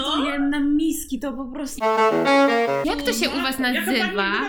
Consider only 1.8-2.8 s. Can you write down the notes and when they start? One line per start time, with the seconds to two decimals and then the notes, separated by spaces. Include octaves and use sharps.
1.82 A3
1.97 A3
2.10 E2
2.25 C#4
2.48 A#3
2.65 C#3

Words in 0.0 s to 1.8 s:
to jem na miski, to po prostu...